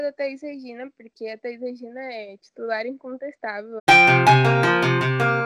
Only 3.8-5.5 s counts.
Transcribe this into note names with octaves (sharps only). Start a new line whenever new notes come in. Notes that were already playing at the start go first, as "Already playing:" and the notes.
F3 G5
C3
C3 G#5
A#3
F3
C3
C3
A#3